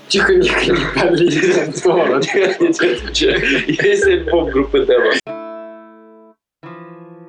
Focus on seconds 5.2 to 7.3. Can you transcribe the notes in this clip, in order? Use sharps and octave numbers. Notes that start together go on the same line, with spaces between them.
A3 E4
E3 F3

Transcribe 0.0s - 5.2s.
Тихо, не Есть альбом группы «Демо».